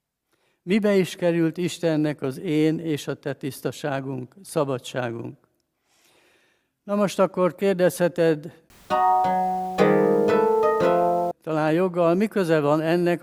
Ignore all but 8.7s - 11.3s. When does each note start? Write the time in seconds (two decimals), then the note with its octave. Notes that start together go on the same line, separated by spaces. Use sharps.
8.90 F#4 D#5 A#5
9.24 F#3
9.78 D#3 F3 G3 G#3 B4 D5
10.28 A3 B4 E5
10.63 D#5
10.80 F3 F4 B4 E5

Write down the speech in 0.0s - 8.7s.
Mibe is került Istennek az én és a te tisztaságunk, szabadságunk? Na most akkor kérdezheted